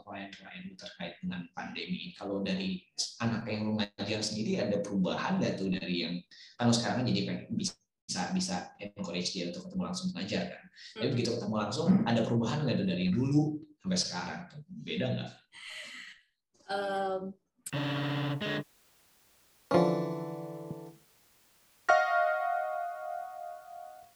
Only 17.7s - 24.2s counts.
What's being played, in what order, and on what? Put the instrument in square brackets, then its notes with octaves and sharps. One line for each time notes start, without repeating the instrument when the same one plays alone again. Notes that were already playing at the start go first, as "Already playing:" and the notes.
[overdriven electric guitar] C#3 D4
D3 G#3
[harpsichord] D3 E3 [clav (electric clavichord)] F3 C#4
[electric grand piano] D#5 F5 F#5 C#6 F6 A#6